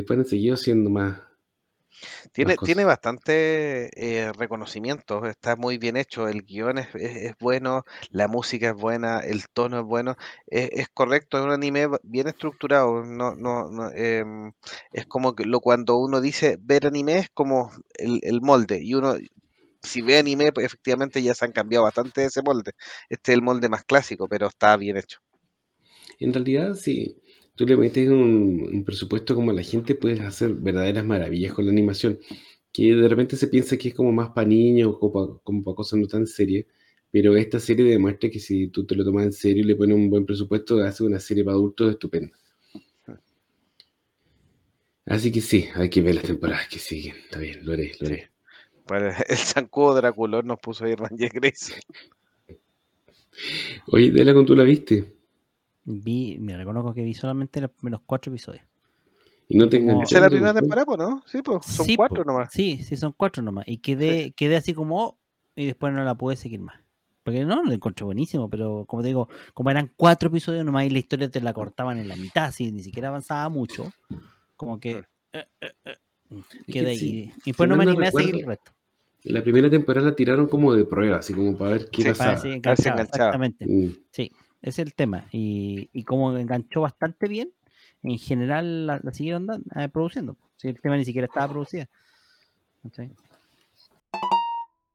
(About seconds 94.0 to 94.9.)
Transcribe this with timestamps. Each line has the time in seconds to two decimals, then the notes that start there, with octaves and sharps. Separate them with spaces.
94.14 A5
94.23 B5
94.31 A#5